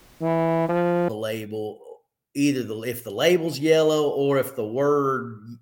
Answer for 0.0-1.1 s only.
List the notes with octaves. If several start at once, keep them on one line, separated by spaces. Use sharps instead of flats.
E3
F3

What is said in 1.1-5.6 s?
the label, either the if the label's yellow or if the word